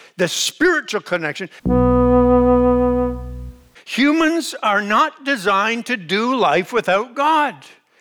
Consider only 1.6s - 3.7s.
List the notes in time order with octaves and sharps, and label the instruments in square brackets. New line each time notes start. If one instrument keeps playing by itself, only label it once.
[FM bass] B1 [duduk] B3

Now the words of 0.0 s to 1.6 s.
The spiritual connection.